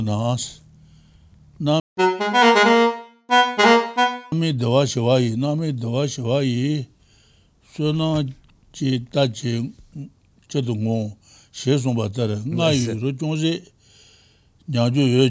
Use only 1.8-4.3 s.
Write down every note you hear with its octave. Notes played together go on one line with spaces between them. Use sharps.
F#3
G#3
B3
A#3
G#3
A#3
B3
G#3
A#3
B3